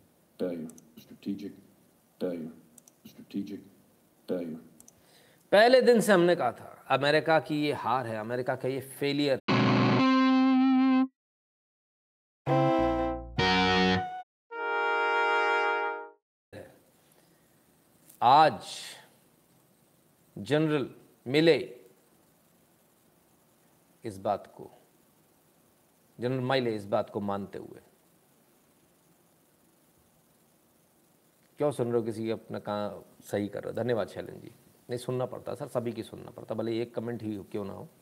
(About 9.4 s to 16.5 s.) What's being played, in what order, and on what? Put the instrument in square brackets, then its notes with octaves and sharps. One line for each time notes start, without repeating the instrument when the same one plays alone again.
[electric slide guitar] B2 D3 F#3 G#3 C4 F#4
C4
[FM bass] C#3 [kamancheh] C4 E4
[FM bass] A#1
[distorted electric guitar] F#2 A#4 [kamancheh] F#5
[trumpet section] D#4 F#4 G#4 A#4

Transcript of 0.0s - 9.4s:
failure, strategic failure, strategic failure. पहले दिन से हमने कहा था America की ये हार है अमेरिका का ये फेलियर